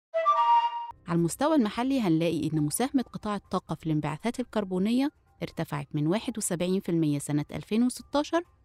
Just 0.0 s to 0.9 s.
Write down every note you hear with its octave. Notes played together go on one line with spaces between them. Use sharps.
E5
D6
A#5